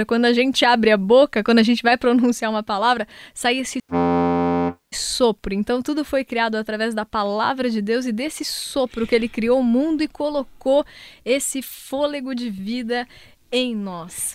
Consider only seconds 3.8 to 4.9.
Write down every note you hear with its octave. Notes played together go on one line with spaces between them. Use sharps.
F2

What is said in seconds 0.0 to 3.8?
Quando a gente abre a boca, quando a gente vai pronunciar uma palavra, sai esse